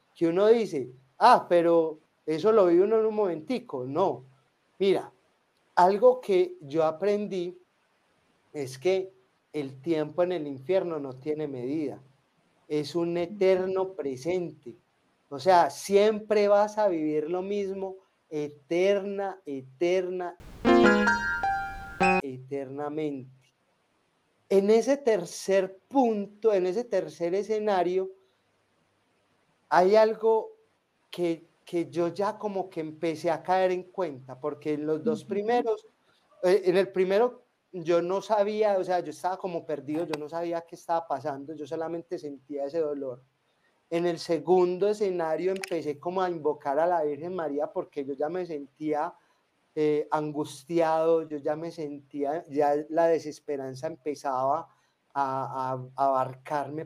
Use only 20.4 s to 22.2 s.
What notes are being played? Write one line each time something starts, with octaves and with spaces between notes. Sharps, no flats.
A#3 C4 F4
G#3 B4 F6 G#6
A#5 F6 G6
G5
F#3 G5 D#7 E7